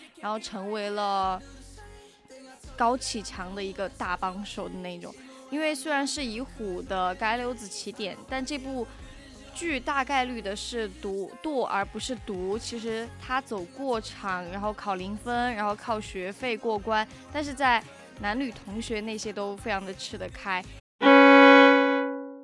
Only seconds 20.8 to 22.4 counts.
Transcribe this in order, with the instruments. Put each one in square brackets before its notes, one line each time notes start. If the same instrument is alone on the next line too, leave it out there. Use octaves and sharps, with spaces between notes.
[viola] C#4 B4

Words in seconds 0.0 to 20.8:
然后成为了高启强的一个大帮手的那种。因为虽然是以虎的街溜子起点，但这部剧大概率的是读读而不是读。其实他走过场，然后考零分，然后靠学费过关，但是在男女同学那些都非常的吃得开。